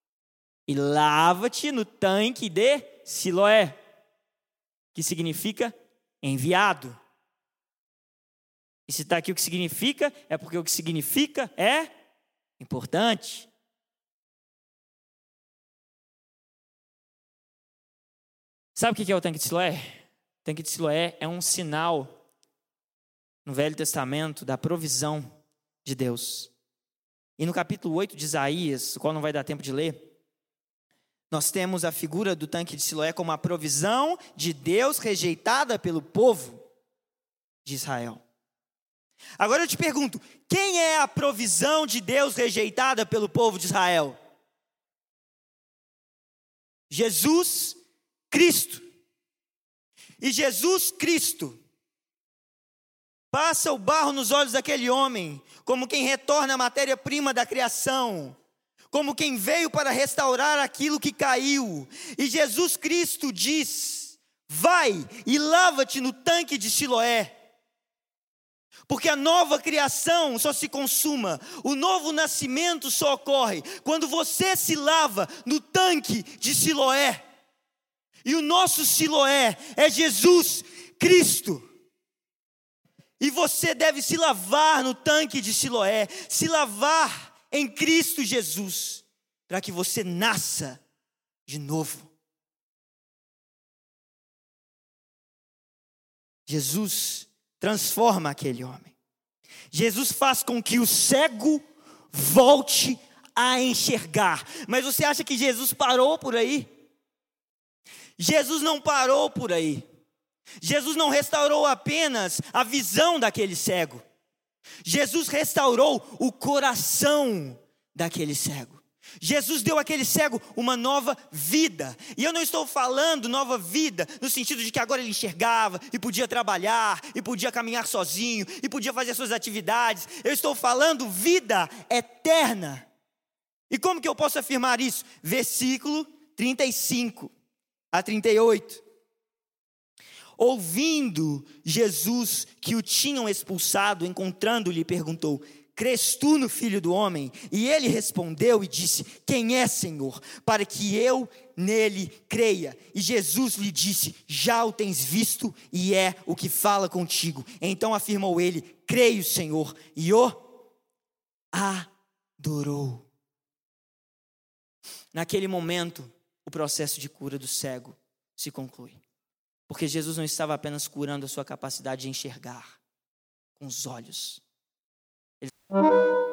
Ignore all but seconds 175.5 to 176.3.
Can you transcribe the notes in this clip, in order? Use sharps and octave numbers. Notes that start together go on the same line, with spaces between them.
G3
D#4
B4